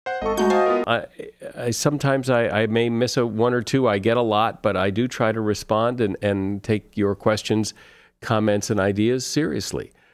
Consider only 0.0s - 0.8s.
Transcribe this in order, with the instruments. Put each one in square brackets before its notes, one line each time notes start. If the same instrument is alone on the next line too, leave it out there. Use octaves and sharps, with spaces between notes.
[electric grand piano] C5 F#5
[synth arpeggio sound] G#1 [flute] A4 [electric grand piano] D#5 C#6
[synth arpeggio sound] G#3 A3 G6 [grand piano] F#4 [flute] A#5
[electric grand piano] C5 F5 A5 [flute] D#5 [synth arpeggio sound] G#5
[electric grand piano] B3 F4 A#4